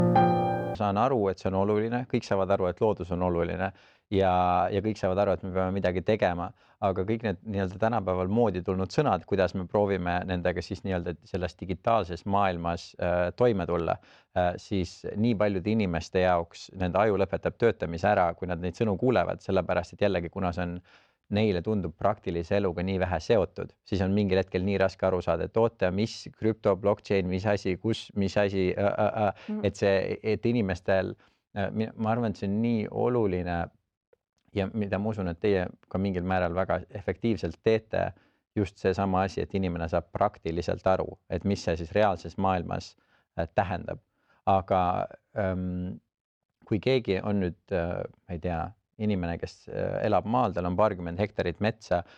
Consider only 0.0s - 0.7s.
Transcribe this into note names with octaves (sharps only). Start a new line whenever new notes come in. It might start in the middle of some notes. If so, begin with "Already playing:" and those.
Already playing: A#2 F3
F3 G5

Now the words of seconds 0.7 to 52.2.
saan aru, et see on oluline, kõik saavad aru, et loodus on oluline ja, ja kõik saavad aru, et me peame midagi tegema, aga kõik need nii-öelda tänapäeval moodi tulnud sõnad, kuidas me proovime nendega siis nii-öelda selles digitaalses maailmas äh, toime tulla äh,, siis nii paljude inimeste jaoks nende aju lõpetab töötamise ära, kui nad neid sõnu kuulevad, sellepärast et jällegi, kuna see on neile tundub praktilise eluga nii vähe seotud, siis on mingil hetkel nii raske aru saada, et oota, mis krüpto, blockchain, mis asi, kus, mis asi äh,, äh, äh, et see, et inimestel äh,, ma arvan, et see on nii oluline ja mida ma usun, et teie ka mingil määral väga efektiivselt teete, just seesama asi, et inimene saab praktiliselt aru, et mis see siis reaalses maailmas äh, tähendab. aga ähm, kui keegi on nüüd äh,, ma ei tea inimene, kes äh, elab maal, tal on paarkümmend hektarit metsa,